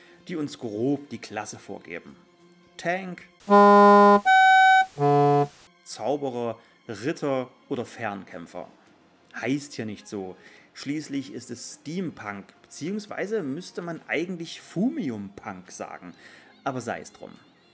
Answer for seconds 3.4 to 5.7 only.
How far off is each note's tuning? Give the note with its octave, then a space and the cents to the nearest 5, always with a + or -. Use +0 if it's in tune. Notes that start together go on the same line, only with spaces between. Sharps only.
G#3 -35
F#5 +45
D3 -35